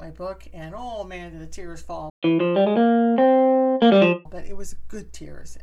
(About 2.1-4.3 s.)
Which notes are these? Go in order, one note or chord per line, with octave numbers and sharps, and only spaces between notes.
E3
F3
G3
G#3
A#3
C4
A#3
G3
F3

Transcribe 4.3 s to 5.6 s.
But it was good tears.